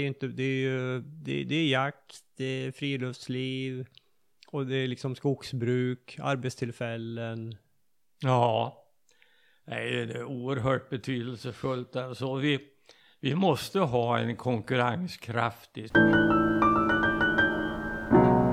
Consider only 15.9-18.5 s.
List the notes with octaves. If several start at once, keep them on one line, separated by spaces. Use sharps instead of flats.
A2 E3 A3 D4 G6
F#6
E6
D6
E6
F#6
G6
F#6
G6
C#2 B2 F#3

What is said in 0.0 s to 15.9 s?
ju inte, det är ju, det, det är jakt, det är friluftsliv och det är liksom skogsbruk, arbetstillfällen. Ja, Nej, det är oerhört betydelsefullt. Alltså vi, vi måste ha en konkurrenskraftig